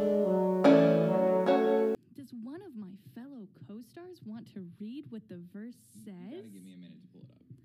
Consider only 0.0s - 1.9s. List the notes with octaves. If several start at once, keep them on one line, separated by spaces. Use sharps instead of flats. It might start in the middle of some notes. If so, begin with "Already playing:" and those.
Already playing: G#3 D4 A4
F#3
E3 A3 C#4 E4 A4 D5
F#3
A3 C#4 F#4 C#5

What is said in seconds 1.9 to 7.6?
Does one of my fellow co-stars want to read what the verse you says? gotta give me a minute to pull it up.